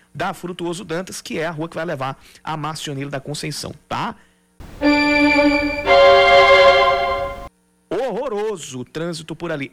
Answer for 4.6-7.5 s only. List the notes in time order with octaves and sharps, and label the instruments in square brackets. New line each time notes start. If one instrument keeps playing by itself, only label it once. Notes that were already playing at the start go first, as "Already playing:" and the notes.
[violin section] D4 D7
G4 C#5 F5 C6